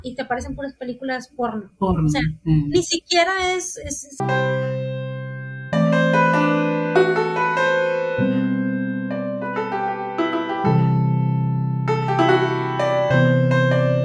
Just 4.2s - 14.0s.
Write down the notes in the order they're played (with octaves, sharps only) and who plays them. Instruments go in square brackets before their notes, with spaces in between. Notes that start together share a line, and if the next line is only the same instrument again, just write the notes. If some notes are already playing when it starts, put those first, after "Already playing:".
Already playing: [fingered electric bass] C3 G3 [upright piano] E4 G4
[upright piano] C5
[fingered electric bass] E3 A3 C4 [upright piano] D5
[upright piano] C5
B4
D4
F#4
A4
B4
C5
[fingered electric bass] B2 G3 C4
[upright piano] D5
B4
A4
G4
G4
E4
E4
G4
[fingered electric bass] C3 E3 G3 [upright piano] A4
[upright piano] A4
G4
E4
F#4
D5
[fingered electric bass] C3 E3 B3 [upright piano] C5
[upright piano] C5
D5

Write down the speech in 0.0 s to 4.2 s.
y te aparecen puras películas porno. o sea, ni siquiera es, es,